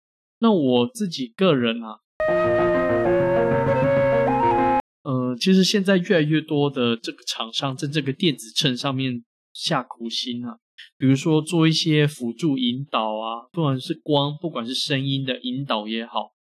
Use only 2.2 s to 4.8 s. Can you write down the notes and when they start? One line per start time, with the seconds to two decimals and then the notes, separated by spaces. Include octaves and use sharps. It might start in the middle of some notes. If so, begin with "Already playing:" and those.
Already playing: D#5
2.28 F3
2.44 A#2
2.58 F3
2.74 C4
2.89 A#2
3.05 F3 C#5
3.20 C3
3.36 A#3
3.51 C3
3.66 C3 C#5
3.75 C5
3.82 C3 C#5
3.96 C3
4.12 A#3
4.27 C4 G#5
4.40 A#2 A#5
4.51 G#5
4.58 C4